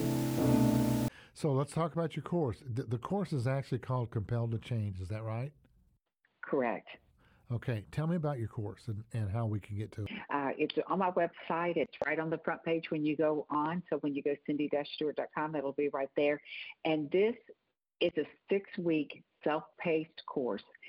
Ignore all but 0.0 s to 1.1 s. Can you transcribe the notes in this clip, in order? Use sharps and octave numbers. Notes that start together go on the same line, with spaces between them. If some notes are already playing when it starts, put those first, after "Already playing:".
Already playing: C3 E3 A3 D4
C2 B2 A3 D4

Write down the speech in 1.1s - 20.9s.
So let's talk about your course. The, the course is actually called Compelled to Change. Is that right? Correct. Okay. Tell me about your course and, and how we can get to it. Uh, it's on my website. It's right on the front page when you go on. So when you go cindy-stewart.com, it'll be right there. And this is a six-week self-paced course